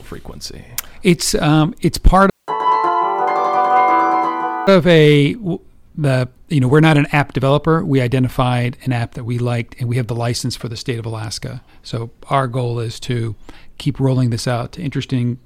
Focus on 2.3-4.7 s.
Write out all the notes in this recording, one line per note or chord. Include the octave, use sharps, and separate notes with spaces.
A3 B5
B5
A3
C6
F4 B5
G3
B3
C6
B3 D6
C6
B3 D6
C6
B3
C6
E4 D6
D6
A3
C6
B3 B5
B3